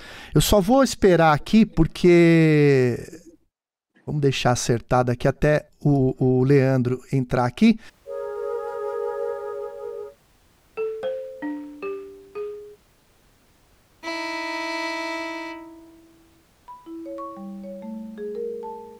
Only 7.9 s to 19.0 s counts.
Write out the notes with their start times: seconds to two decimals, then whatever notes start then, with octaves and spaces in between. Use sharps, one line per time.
8.06 G#4 A#4 C#5
10.77 A4
11.03 C5
11.42 D4
11.83 G4
12.35 G#4
14.04 D#4 E4
16.68 B5
16.86 E4
17.06 C#5
17.18 C#6
17.37 G3
17.64 C#5
17.82 A3
18.18 G#4
18.35 A#4
18.63 A5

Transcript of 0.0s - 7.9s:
Eu só vou esperar aqui porque. Vamos deixar acertado aqui até o, o Leandro entrar aqui.